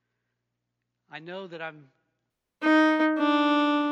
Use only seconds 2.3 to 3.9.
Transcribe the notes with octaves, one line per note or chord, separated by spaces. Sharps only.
D#4
D4